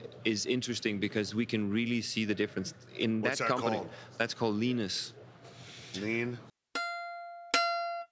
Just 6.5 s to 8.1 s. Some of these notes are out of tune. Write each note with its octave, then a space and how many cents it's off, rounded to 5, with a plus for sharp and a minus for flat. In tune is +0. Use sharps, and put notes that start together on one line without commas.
F5 -15
F5 -30